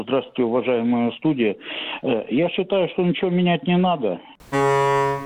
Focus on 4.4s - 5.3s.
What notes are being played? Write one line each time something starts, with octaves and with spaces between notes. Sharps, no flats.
C#3